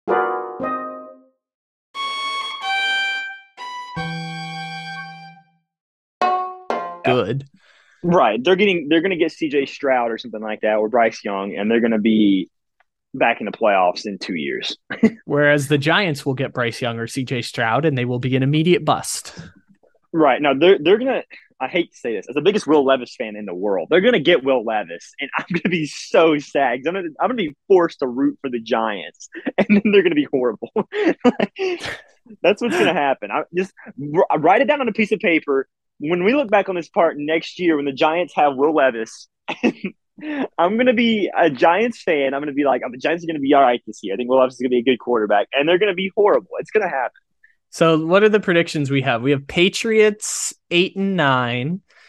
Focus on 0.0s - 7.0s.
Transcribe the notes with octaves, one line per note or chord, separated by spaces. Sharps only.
F4 F#4 G#4 A#4 B4 D5
C4 C5 D#5
C#6
G5
B5
E3 G5 C#6 G6
F#4
F3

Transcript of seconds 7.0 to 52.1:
good. Right. They're getting they're gonna get CJ Stroud or something like that, or Bryce Young, and they're gonna be back in the playoffs in two years. Whereas the Giants will get Bryce Young or CJ Stroud, and they will be an immediate bust. Right. Now they're they're gonna I hate to say this, as the biggest Will Levis fan in the world, they're gonna get Will Levis, and I'm gonna be so sad. I'm gonna I'm gonna be forced to root for the Giants, and then they're gonna be horrible. That's what's gonna happen. I just r- write it down on a piece of paper. When we look back on this part next year, when the Giants have Will Levis, I'm gonna be a Giants fan. I'm gonna be like, oh, the Giants are gonna be all right this year. I think Will Levis is gonna be a good quarterback, and they're gonna be horrible. It's gonna happen. So what are the predictions we have? We have Patriots eight and nine.